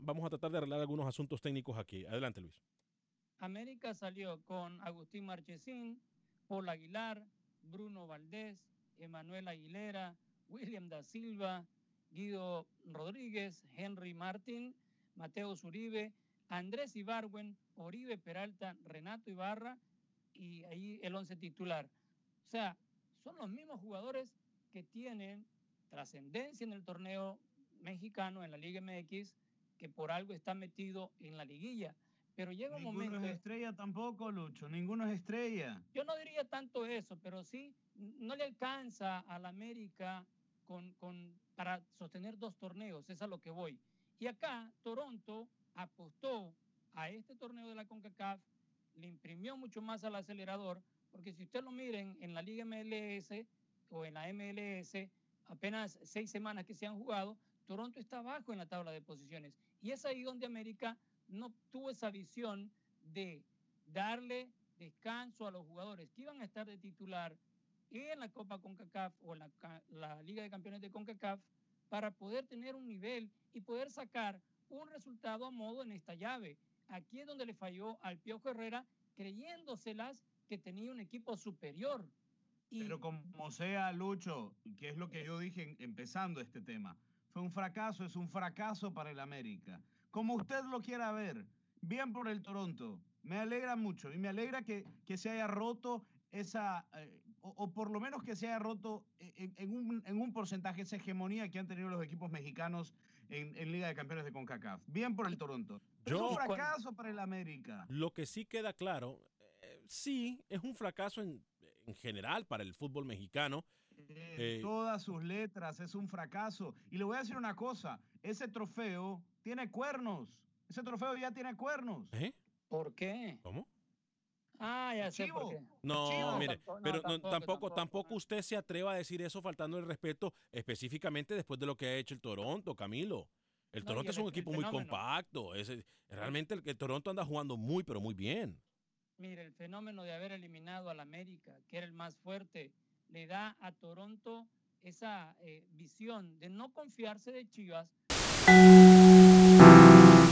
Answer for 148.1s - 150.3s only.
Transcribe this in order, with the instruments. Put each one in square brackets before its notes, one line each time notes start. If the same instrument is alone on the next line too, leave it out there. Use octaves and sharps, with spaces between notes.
[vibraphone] F#3 F#4 G#5
[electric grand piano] C3 E3 F3